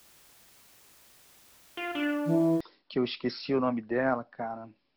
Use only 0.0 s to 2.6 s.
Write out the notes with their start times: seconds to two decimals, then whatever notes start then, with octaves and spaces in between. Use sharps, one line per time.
1.77 F4
1.95 D4
2.26 E3